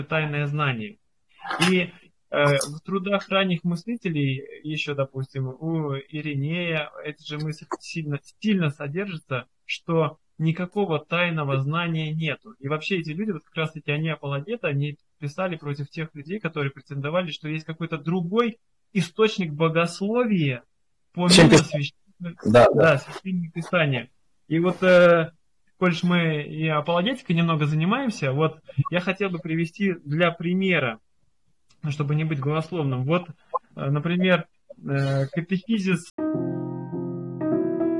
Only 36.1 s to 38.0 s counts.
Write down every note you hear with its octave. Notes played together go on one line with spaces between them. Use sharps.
D#4
C3 F3
C3 F3
D#4
B2 F#3 E4
E4